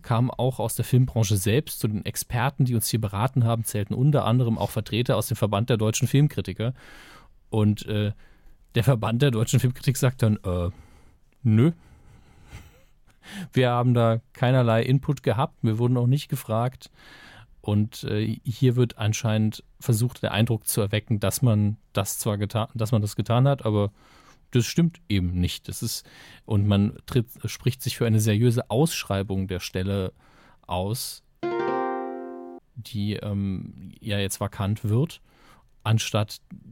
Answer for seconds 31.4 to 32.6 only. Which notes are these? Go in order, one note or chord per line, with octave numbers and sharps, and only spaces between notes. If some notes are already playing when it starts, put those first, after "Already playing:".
F4
A#4
G4
C4